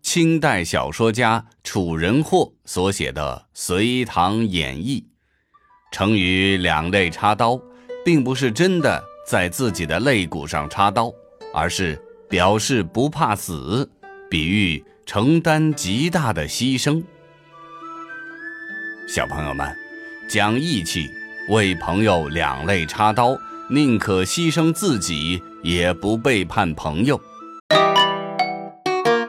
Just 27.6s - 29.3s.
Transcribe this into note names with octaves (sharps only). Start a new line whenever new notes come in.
E3 G3 G4 D#5 D#6
B5 A6 F#7
F#5
F#4
A#3 F4